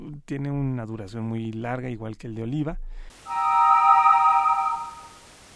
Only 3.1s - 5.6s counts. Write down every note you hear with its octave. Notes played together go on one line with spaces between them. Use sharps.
G5 A#5 D#6 E6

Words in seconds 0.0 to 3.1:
tiene una duración muy larga, igual que el de oliva.